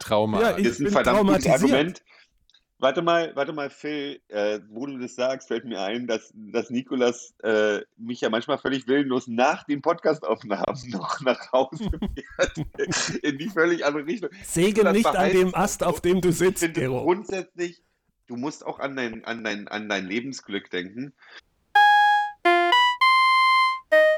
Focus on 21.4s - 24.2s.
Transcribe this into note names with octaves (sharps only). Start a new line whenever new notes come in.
G#5
F4
B5
C6
D#5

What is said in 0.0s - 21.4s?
Trauma. Ja, Das ich ist ein bin verdammt gutes traumatisiert. Argument. Warte mal, warte mal, Phil, äh, wo du das sagst, fällt mir ein, dass, dass Nikolas äh, mich ja manchmal völlig willenlos nach den Podcastaufnahmen noch nach Hause fährt. in die völlig andere Richtung. Nikolas nicht an dem Ast, auf dem du Ich sitzt, finde Gero. grundsätzlich, du musst auch an dein, an dein, an dein Lebensglück denken.